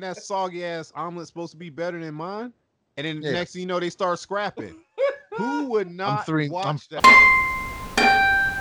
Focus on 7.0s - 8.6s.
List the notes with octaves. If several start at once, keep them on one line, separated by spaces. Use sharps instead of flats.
C6
G5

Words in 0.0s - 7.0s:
That soggy ass omelet's supposed to be better than mine. And then yeah. next thing you know, they start scrapping. Who would not I'm three, watch I'm, that?